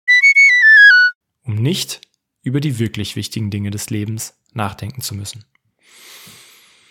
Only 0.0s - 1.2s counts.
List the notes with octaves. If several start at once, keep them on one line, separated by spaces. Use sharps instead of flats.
B6
C#7
C#7
B6
A6
G#6
F#6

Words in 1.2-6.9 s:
um nicht über die wirklich wichtigen Dinge des Lebens nachdenken zu müssen.